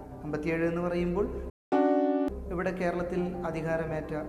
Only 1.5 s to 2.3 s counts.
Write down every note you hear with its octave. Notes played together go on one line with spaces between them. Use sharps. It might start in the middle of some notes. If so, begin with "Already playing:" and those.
C#4 D4 F#4